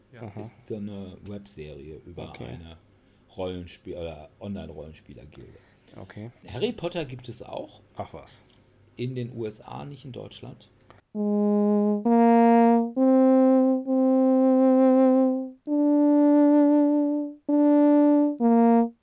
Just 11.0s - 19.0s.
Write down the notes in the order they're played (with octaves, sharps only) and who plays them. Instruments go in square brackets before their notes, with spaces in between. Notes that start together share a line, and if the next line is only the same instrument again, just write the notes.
[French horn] G#3
A#3
C4
C4
D4
D4
A#3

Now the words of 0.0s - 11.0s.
Ja. Ist so eine Webserie über Okay. eine Rollenspiel- oder Online-Rollenspieler-Gilde. Okay. Harry Potter gibt es auch. Ach was. In den USA, nicht in Deutschland.